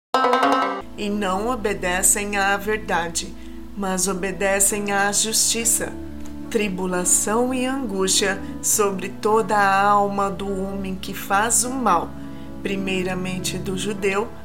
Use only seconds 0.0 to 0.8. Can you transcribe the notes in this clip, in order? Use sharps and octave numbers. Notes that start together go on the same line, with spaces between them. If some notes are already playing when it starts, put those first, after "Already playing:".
C4
B3
C4
C#3 C#4
C4
G3